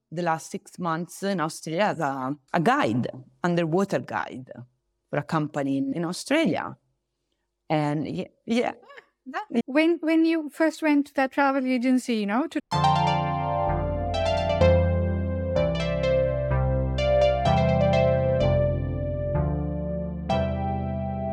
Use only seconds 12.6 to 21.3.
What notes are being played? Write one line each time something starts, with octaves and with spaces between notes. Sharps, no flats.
F2 D3 F3 A5 C6
G5 A#5
F5 A5
D5 F5
G1 F2 D3 F3
E5 G5
F5 A5
F5 A5
D5
F2 E3 G3 C5
C2 C3 E3 D5
D5
C5 E5
C5 E5
C2 C3 G3
D5 F5
D5 F5
E2 C3 E3 G3 E5 G5
C5 E5
C5
D5
C5 E5
G1 F2 C3 D5
D2 D3 F3
E2 C3 G3 E5 G5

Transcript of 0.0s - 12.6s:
the last six months in Australia as a, a guide, underwater guide for a company in, in Australia. And yeah, yeah when when you first went to that travel agency, you know, to